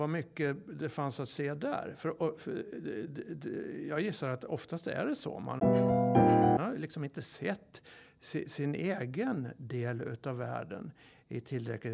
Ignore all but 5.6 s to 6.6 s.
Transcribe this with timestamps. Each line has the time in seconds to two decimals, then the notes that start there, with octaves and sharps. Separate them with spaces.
5.61 B2 G3 B3 E5
5.88 F5
6.15 A#2 G3 C4 D#4 G5
6.42 F#5